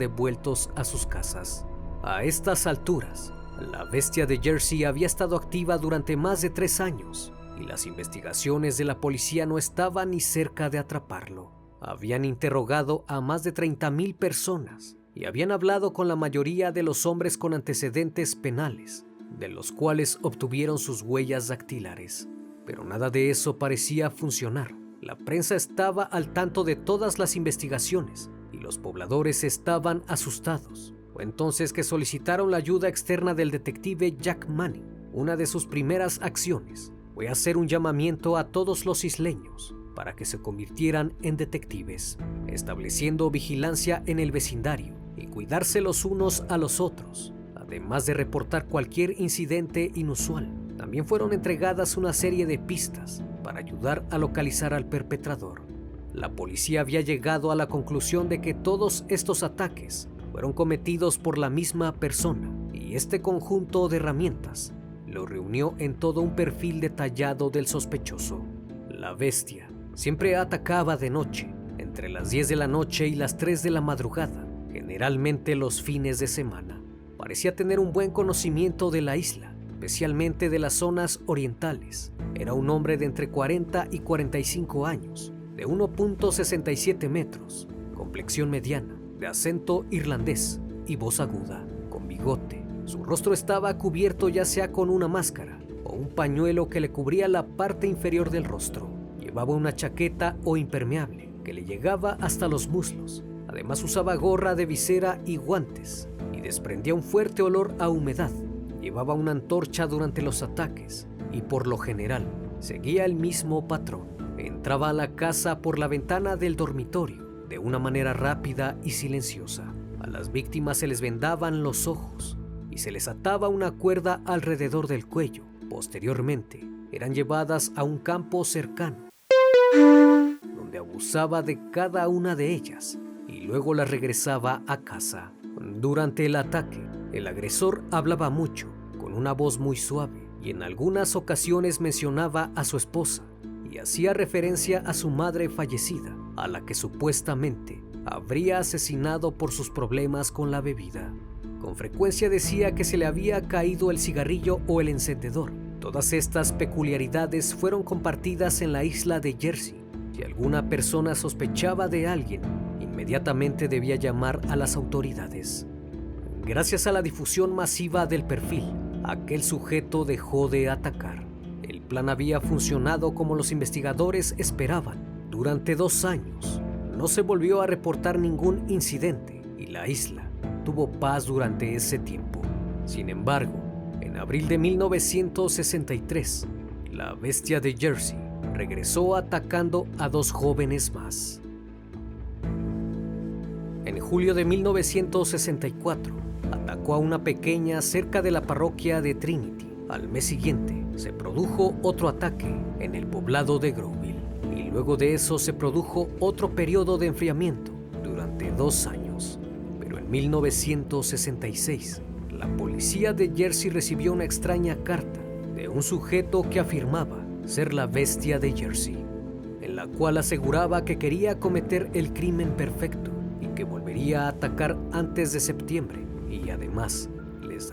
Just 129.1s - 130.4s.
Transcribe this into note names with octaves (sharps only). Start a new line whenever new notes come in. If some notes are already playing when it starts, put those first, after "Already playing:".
C5
B4
D4